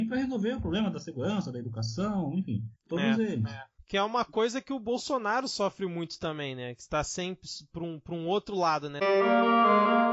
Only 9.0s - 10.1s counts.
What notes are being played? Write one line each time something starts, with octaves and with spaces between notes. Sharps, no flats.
G3
A#3
A#3
G#3
A#3